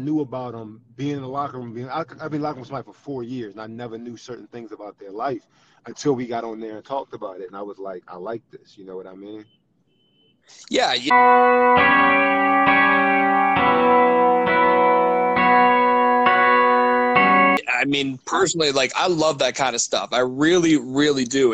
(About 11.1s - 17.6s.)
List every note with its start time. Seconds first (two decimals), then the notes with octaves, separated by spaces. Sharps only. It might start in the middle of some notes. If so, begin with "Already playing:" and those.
Already playing: B3 F#4 B4
11.77 G3 C#4 G4 C#5
12.67 G3 C#4 G4 C#5
13.57 F#3 B3 E4
14.47 F#3 B3 E4
15.36 B3 F#4 C#5
16.26 B3 F#4 C#5
17.16 G3 C#4 F#4 C#5